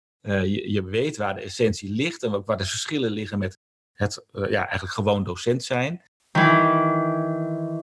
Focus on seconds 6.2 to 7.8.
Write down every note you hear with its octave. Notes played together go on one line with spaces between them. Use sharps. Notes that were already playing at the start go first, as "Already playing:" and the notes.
D#3 E3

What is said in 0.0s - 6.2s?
Je, je weet waar de essentie ligt en waar de verschillen liggen met het ja, eigenlijk gewoon docent zijn.